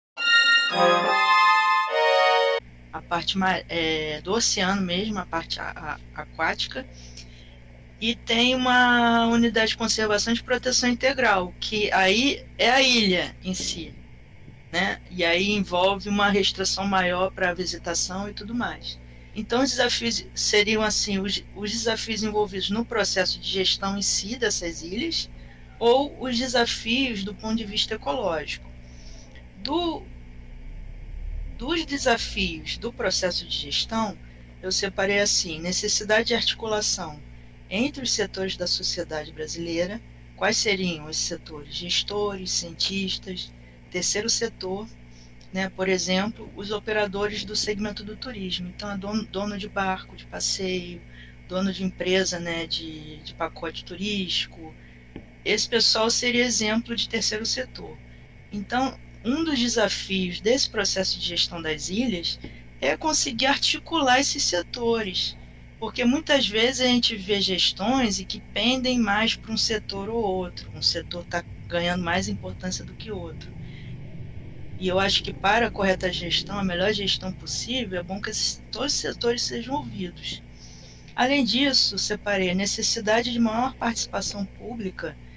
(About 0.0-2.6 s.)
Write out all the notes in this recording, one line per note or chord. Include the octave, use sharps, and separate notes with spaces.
F6 A#6
F3 G3 D#6 G#6
A5 C6 D#6 A6
A#4 C#5 D#5 F#5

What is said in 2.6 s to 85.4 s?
a parte é, do oceano mesmo, a parte a, a, aquática, e tem uma unidade de conservação de proteção integral, que aí é a ilha em si, né? E aí envolve uma restrição maior para a visitação e tudo mais. Então, os desafios seriam assim: os, os desafios envolvidos no processo de gestão em si dessas ilhas, ou os desafios do ponto de vista ecológico. Do, dos desafios do processo de gestão, eu separei assim: necessidade de articulação entre os setores da sociedade brasileira, quais seriam os setores? Gestores, cientistas, terceiro setor, né, por exemplo, os operadores do segmento do turismo. Então, é dono, dono de barco, de passeio, dono de empresa né, de, de pacote turístico, esse pessoal seria exemplo de terceiro setor. Então, um dos desafios desse processo de gestão das ilhas é conseguir articular esses setores, porque muitas vezes a gente vê gestões e que pendem mais para um setor ou outro, um setor está ganhando mais importância do que outro. E eu acho que para a correta gestão, a melhor gestão possível, é bom que esses, todos os setores sejam ouvidos. Além disso, separei a necessidade de maior participação pública